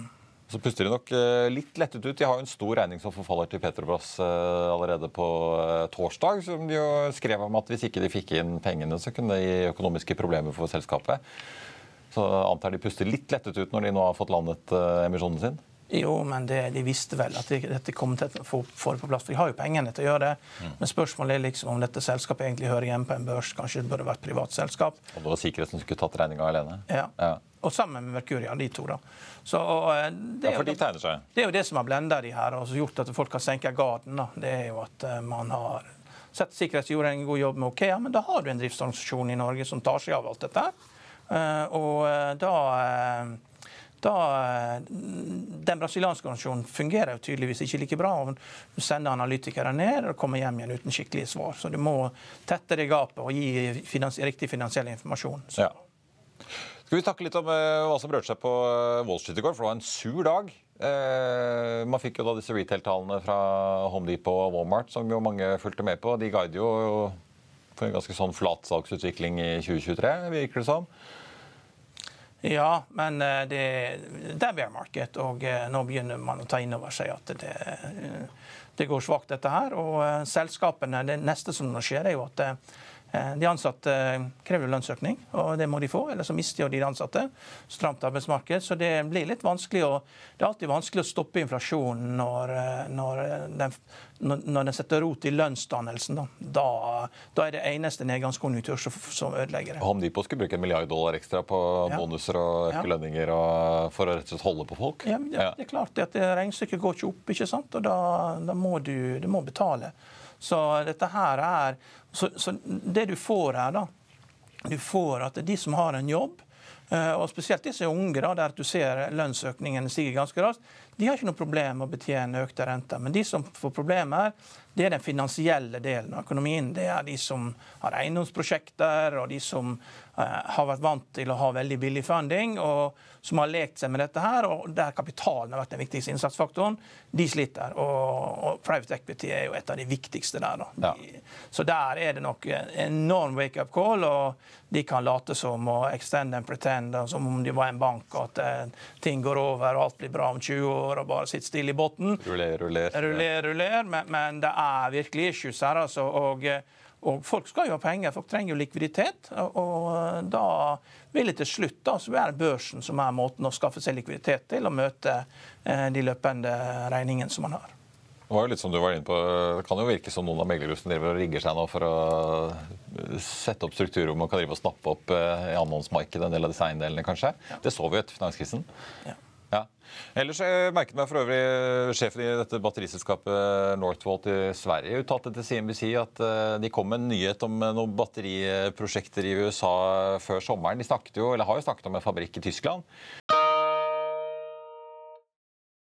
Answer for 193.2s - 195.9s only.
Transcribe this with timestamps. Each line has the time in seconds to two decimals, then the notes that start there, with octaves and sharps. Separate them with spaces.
193.30 A#4 D#5